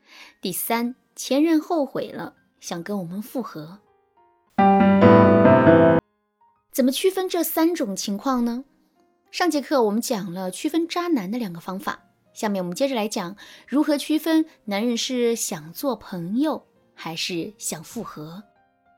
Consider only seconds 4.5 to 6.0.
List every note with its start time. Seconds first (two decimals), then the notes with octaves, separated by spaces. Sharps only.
4.58 G3 G4
4.80 G3
5.01 A2 B3
5.23 A2
5.45 C3
5.67 E3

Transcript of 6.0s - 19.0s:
怎么区分这三种情况呢？上节课我们讲了区分渣男的两个方法，下面我们接着来讲如何区分男人是想做朋友还是想复合。